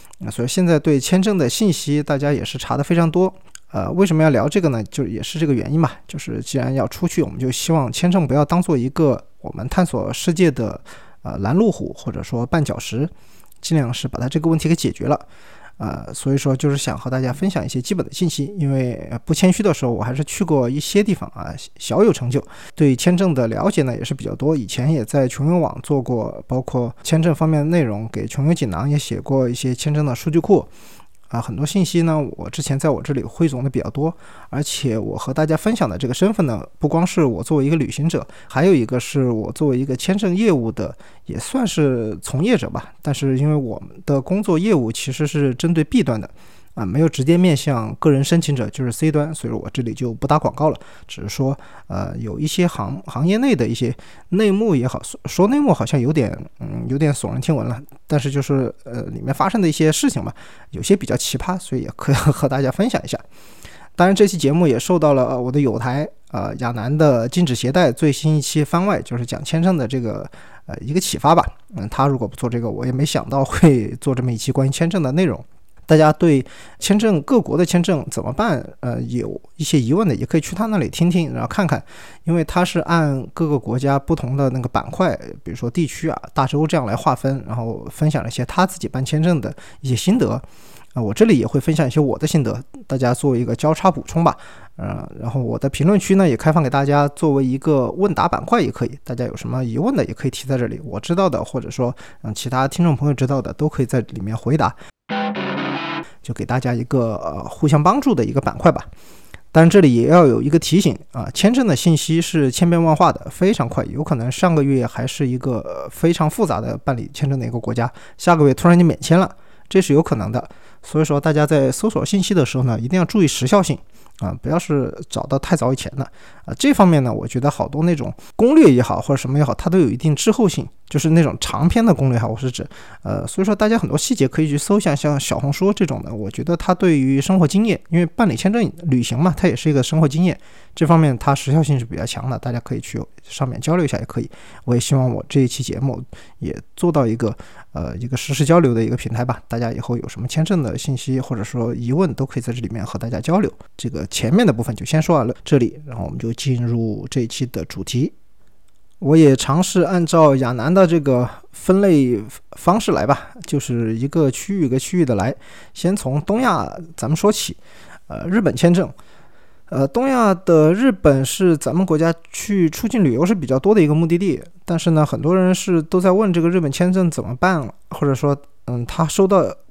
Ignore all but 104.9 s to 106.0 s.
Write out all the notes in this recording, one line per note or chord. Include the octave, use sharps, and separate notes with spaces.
F2 G#3 B4 G5
C#3 F#3 G3
C#3 F3 G3 C#4 D#4 F#4
D3 E4 G5 G#5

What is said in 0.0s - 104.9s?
啊，所以现在对签证的信息，大家也是查的非常多。呃，为什么要聊这个呢？就也是这个原因嘛，就是既然要出去，我们就希望签证不要当做一个我们探索世界的呃拦路虎，或者说绊脚石，尽量是把它这个问题给解决了。呃，所以说就是想和大家分享一些基本的信息，因为不谦虚的时候，我还是去过一些地方啊，小有成就，对签证的了解呢也是比较多。以前也在穷游网做过，包括签证方面的内容，给穷游锦囊也写过一些签证的数据库。啊，很多信息呢，我之前在我这里汇总的比较多，而且我和大家分享的这个身份呢，不光是我作为一个旅行者，还有一个是我作为一个签证业务的，也算是从业者吧。但是因为我们的工作业务其实是针对 B 端的。啊，没有直接面向个人申请者，就是 C 端，所以说我这里就不打广告了，只是说，呃，有一些行行业内的一些 内幕也好，说说内幕好像有点，嗯，有点耸人听闻了，但是就是呃，里面发生的一些事情嘛，有些比较奇葩，所以也可以 和大家分享一下。当然，这期节目也受到了我的友台，呃，亚楠的禁止携带最新一期番外，就是讲签证的这个，呃，一个启发吧。嗯，他如果不做这个，我也没想到会做这么一期关于签证的内容。大家对签证各国的签证怎么办？呃，有一些疑问的，也可以去他那里听听，然后看看，因为他是按各个国家不同的那个板块，比如说地区啊、大洲这样来划分，然后分享了一些他自己办签证的一些心得。啊，我这里也会分享一些我的心得，大家做一个交叉补充吧。嗯，然后我的评论区呢也开放给大家，作为一个问答板块也可以，大家有什么疑问的也可以提在这里，我知道的或者说嗯其他听众朋友知道的都可以在里面回答，